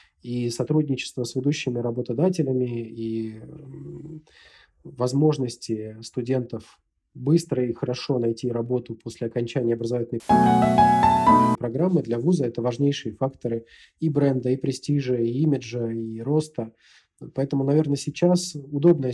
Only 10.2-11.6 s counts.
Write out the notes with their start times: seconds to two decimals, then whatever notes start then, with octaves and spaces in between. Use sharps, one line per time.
10.29 B2 F#3 A3 G#5
10.46 F#5
10.62 E5
10.78 G#5
11.03 A5
11.27 B2 A3 D#4 B5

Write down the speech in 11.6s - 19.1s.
программы для вуза– это важнейшие факторы и бренда, и престижа, и имиджа, и роста. Поэтому, наверное, сейчас удобная